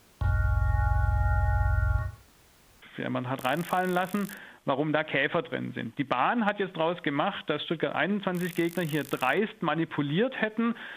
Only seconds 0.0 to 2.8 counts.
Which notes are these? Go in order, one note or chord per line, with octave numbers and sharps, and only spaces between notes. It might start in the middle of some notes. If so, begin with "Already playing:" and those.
G#1 C#2 F#2 A#2